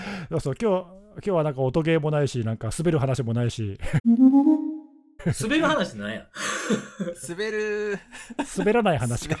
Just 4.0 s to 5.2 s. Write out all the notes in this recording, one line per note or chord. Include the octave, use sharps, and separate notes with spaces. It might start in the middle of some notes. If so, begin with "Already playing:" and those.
A#3
C4
C#4
D#4